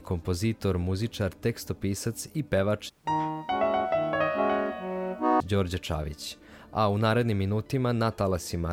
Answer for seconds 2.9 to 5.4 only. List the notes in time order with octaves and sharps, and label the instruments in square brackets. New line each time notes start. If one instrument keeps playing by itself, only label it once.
[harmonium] D#3 [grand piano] A#5
[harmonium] G#3 C#4 F#4 [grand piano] F#5
[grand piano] E5
F#5
[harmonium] D#3 [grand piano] E5
[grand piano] C#5
D#5
[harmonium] G#3 C#4 F#4 [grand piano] E5
[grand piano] F#5
[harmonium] F#3
B3 D#4 F#4